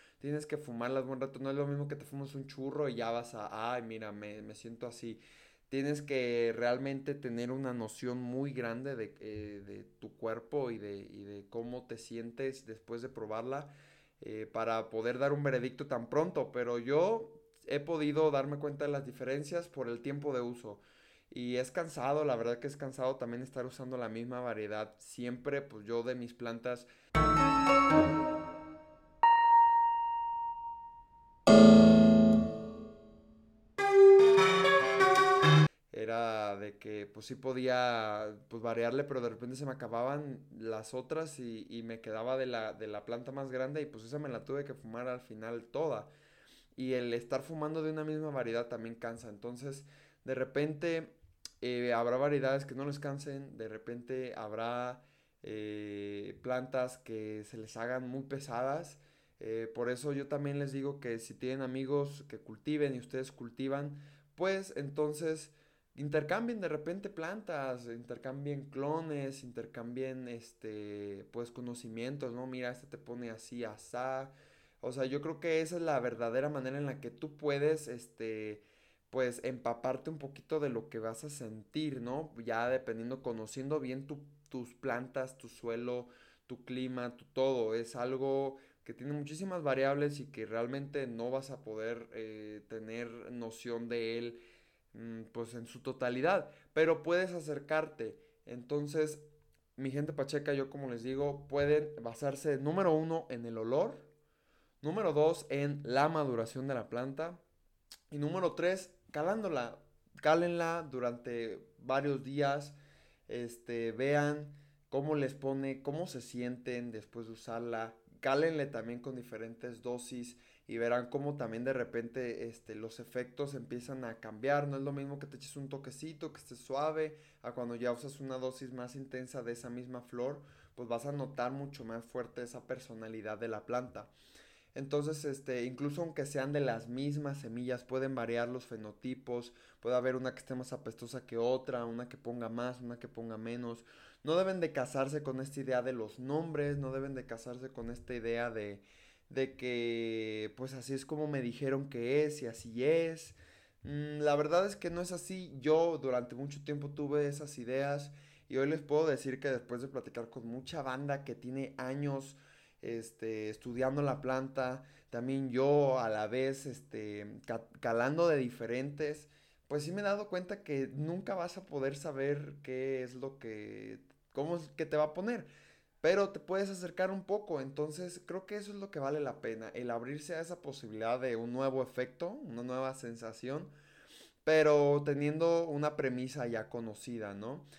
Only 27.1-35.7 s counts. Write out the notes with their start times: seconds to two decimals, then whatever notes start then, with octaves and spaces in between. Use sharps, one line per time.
27.15 A#1 D#3 A3 E6 B6
27.37 C#4 A4 A#5 D#7
27.66 F#4 C#5
27.90 F2 D#3 C4 D#4
29.23 A#5
31.47 E2 A2
33.78 G4
34.19 A3
34.37 F3
34.64 C#5
34.80 C3
35.00 F#4
35.17 F#4
35.42 D3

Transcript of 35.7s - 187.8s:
era de que pues sí podía pues variarle, pero de repente se me acababan las otras y, y me quedaba de la, de la planta más grande y pues esa me la tuve que fumar al final toda. Y el estar fumando de una misma variedad también cansa. Entonces, de repente eh, habrá variedades que no les cansen, de repente habrá eh, plantas que se les hagan muy pesadas. Eh, por eso yo también les digo que si tienen amigos que cultiven y ustedes cultivan, pues entonces intercambien de repente plantas, intercambien clones, intercambien este pues conocimientos, ¿no? Mira, este te pone así, asá. O sea, yo creo que esa es la verdadera manera en la que tú puedes este pues empaparte un poquito de lo que vas a sentir, ¿no? Ya dependiendo, conociendo bien tus plantas, tu suelo, tu clima, tu todo. Es algo que tiene muchísimas variables y que realmente no vas a poder eh, tener noción de él pues en su totalidad, pero puedes acercarte. Entonces, mi gente pacheca, yo como les digo, pueden basarse número uno en el olor, número dos en la maduración de la planta y número tres calándola, cálenla durante varios días, este, vean cómo les pone, cómo se sienten después de usarla. Cálenle también con diferentes dosis y verán cómo también de repente este, los efectos empiezan a cambiar. No es lo mismo que te eches un toquecito, que esté suave, a cuando ya usas una dosis más intensa de esa misma flor, pues vas a notar mucho más fuerte esa personalidad de la planta. Entonces, este, incluso aunque sean de las mismas semillas, pueden variar los fenotipos. Puede haber una que esté más apestosa que otra, una que ponga más, una que ponga menos. No deben de casarse con esta idea de los nombres, no deben de casarse con esta idea de, de que, pues así es como me dijeron que es y así es. Mm, la verdad es que no es así. Yo durante mucho tiempo tuve esas ideas y hoy les puedo decir que después de platicar con mucha banda que tiene años este, estudiando la planta, también yo a la vez, este, calando de diferentes, pues sí me he dado cuenta que nunca vas a poder saber qué es lo que, cómo es que te va a poner. Pero te puedes acercar un poco, entonces creo que eso es lo que vale la pena, el abrirse a esa posibilidad de un nuevo efecto, una nueva sensación, pero teniendo una premisa ya conocida, ¿no?